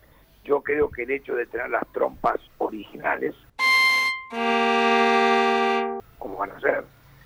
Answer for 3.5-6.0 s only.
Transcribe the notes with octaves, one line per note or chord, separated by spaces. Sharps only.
C6
A#3 G4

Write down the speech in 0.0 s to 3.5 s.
Yo creo que el hecho de tener las trompas originales,